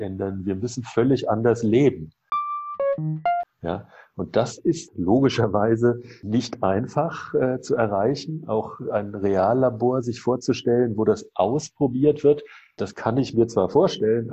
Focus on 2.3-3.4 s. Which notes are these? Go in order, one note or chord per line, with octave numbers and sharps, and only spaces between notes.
D6
C#5
D#3
F5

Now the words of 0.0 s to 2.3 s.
ändern, wir müssen völlig anders leben.